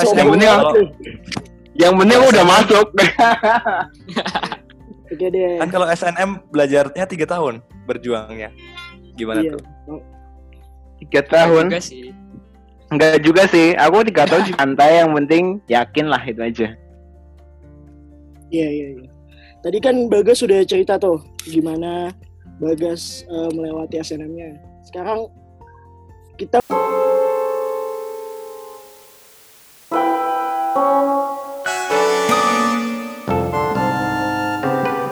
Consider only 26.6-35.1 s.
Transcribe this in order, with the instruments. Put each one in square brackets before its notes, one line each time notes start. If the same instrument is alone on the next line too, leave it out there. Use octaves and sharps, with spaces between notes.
[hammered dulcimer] G#4 A4 C5 C#5
[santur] E4 B4 G5
C#4
[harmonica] F#4 E5 [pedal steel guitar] G#5 F#6
[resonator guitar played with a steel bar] F#3 A4 B4 [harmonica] C#4 D4
[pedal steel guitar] A#3 B3 [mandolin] D5 D#6
[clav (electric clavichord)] C2 F2 A4
[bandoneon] D3 D4 C6
[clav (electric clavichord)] C2 [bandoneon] G#2 A5 F6
[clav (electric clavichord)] C#3 C4 [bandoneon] B3 G4
[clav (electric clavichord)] B4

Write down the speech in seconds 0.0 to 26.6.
SBM banget kalau- tuh. yang penting udah masuk Oke deh. Kan kalau SNM belajarnya tiga tahun berjuangnya. Gimana Iya. tuh? tiga tahun Juga sih. enggak juga sih aku tiga tahun santai yang penting yakin lah itu aja Iya iya iya. Tadi kan Bagas sudah cerita tuh gimana Bagas eh, melewati SNM-nya. Sekarang kita